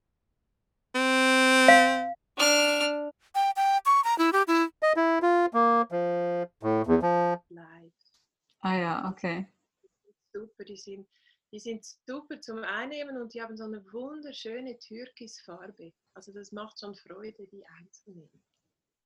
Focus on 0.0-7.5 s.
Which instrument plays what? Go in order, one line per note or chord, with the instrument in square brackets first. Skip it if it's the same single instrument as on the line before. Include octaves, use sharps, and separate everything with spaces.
[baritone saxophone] C4
[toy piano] F5
[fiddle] D4 F6
[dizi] G5
G5
C#6
A#5
E4
G4
E4
[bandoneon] D#5
E4
F4
A#3
F3
A2
E2
F3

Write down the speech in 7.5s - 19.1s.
Live. Ah ja, okay. Super, die sind, die sind super zum Einnehmen und die haben so eine wunderschöne Türkisfarbe. Also das macht schon Freude, die einzunehmen.